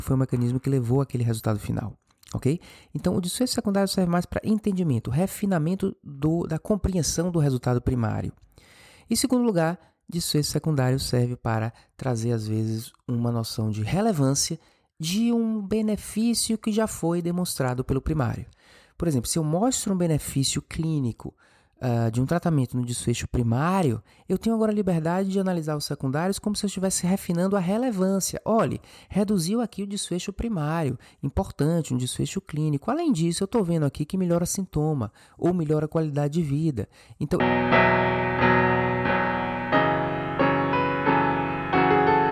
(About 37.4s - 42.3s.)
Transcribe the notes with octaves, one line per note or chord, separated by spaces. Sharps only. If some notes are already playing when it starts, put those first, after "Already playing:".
Already playing: E2 B2 F#3 D#5
E2 B2 F#3 E5
E2 B2 F#3
E2 B2 F#3
F#2 C#3 E3 D#5
F#2 C#3 E3 C#5
B4
F#2 C#3 E3 A4
F#2 C#3 E3 F#4
G#4
A4